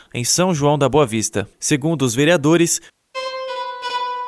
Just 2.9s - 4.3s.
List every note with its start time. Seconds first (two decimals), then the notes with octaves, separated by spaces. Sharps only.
3.15 C5
3.48 B4
3.82 B4